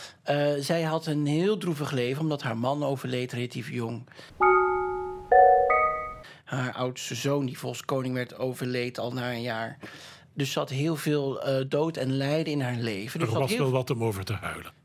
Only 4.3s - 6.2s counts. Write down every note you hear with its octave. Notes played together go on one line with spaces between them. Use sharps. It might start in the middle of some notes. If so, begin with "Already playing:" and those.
F#4 G#5 A5 D#6 F6 C#7
A#4 B4 C#5 F5 F#5 A6
D#5 D#6 B6 C#7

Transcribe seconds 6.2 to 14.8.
Haar oudste zoon, die volgens koning werd, overleed al na een jaar. Dus ze had heel veel dood en lijden in haar leven. Dus er was wel wat om over te huilen.